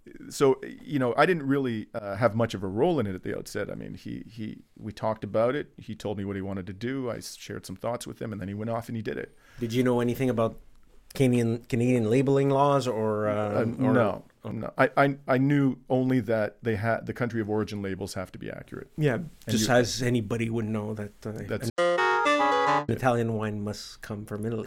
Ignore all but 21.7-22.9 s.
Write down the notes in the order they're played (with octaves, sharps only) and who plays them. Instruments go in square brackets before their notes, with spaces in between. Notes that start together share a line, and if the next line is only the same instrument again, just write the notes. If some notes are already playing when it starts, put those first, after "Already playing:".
[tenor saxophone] F3
[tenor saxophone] F#4 [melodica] G#4 A#4
[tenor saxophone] D4 [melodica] D5
[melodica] C#4 G#4 B5
[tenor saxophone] B4
D3